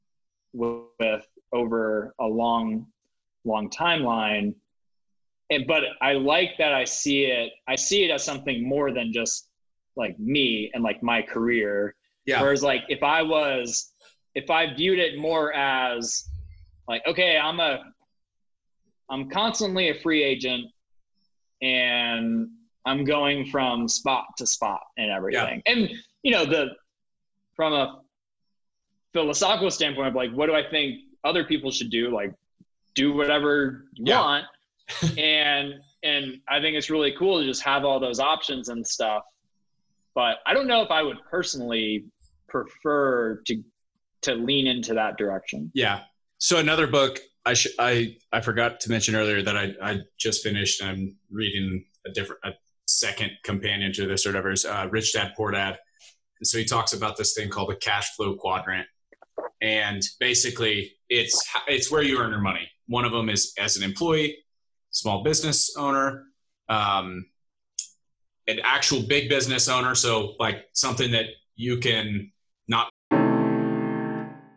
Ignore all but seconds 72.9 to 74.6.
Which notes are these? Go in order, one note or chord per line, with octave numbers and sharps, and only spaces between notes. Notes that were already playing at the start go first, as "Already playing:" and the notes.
C3 D#3 E3 A3 C#4